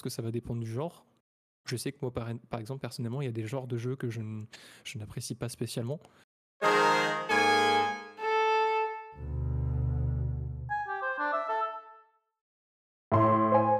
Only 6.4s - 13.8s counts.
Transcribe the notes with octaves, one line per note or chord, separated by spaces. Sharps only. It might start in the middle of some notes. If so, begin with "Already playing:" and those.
D#3 F3 G#3 G#4 A#4 C5
G#2 A#3 G#4 A4 G#5
A4
D2 B2
G#5
G4
C5
D4
E5
A4
A2 E5 C6
C5 G#5